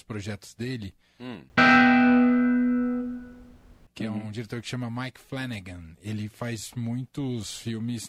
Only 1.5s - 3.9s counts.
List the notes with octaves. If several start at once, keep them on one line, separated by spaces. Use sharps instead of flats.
B3 B4 D#5 E5 G5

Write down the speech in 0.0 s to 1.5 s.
projetos dele, hum.